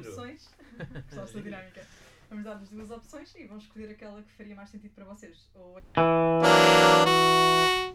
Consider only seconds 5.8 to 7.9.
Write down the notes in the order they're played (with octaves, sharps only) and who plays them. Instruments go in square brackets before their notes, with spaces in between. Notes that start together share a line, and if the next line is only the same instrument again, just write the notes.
[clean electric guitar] E3
[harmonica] F#3 A#3 D4
F#4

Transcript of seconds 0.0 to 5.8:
opções. Gostaste da dinâmica? Vamos dar-vos duas opções e vão escolher aquela que faria mais sentido para vocês, ou